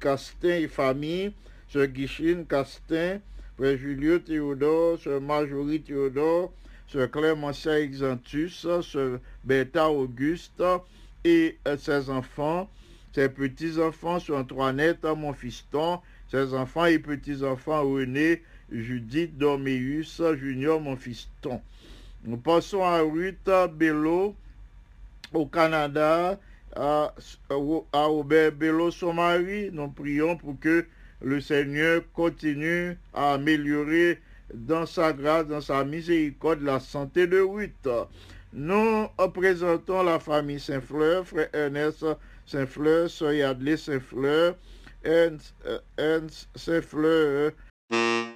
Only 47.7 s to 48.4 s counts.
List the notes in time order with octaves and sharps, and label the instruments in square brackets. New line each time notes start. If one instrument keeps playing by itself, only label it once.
[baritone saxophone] A#2